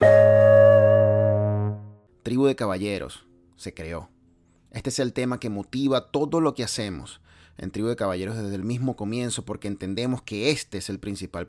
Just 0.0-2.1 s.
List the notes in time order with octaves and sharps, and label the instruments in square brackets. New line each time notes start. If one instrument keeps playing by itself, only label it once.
[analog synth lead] G#2 [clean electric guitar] G#4 D#5 [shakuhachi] C#5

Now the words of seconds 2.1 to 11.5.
Tribu de Caballeros se creó. Este es el tema que motiva todo lo que hacemos en Tribu de Caballeros desde el mismo comienzo porque entendemos que este es el principal